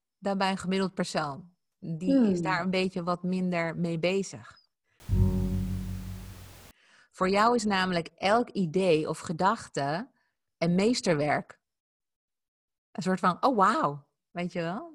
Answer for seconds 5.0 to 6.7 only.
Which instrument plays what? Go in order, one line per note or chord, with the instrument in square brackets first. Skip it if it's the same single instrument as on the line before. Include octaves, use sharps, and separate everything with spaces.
[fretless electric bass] G1 F#2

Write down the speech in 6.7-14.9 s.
Voor jou is namelijk elk idee of gedachte meesterwerk. Een soort van, oh wauw, weet je wel?